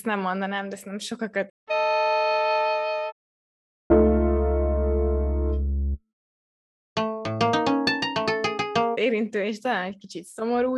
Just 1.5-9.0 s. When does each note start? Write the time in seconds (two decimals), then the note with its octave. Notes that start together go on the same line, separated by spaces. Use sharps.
1.71 A4 D#5
3.90 C#2 A3 D#4 F4
6.97 A3
7.25 A2
7.41 A#3
7.53 D#4
7.66 C#4
7.87 A5
8.02 A#5
8.16 A3
8.28 A4
8.44 G#4
8.59 G#4
8.75 A#3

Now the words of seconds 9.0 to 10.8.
érintő, és talán egy kicsit szomorú